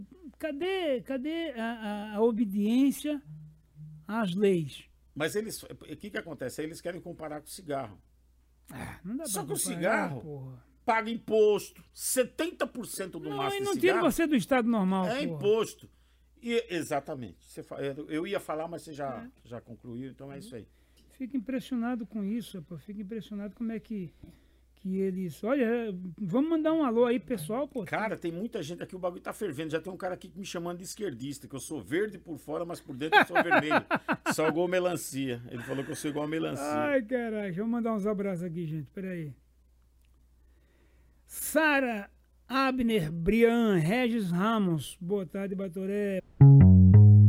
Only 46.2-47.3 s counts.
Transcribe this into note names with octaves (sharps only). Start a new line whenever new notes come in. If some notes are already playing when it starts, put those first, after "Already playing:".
C#3
F#2
G#2